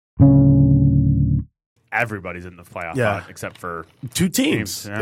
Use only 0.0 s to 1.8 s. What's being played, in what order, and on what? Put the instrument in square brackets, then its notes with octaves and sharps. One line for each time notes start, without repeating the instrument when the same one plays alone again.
[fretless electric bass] D1 C#3 C#4